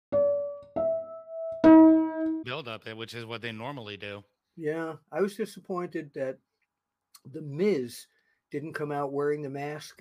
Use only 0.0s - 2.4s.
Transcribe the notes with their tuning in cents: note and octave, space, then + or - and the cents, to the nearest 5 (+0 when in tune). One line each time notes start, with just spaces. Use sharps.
D5 -40
E5 -15
D#4 +45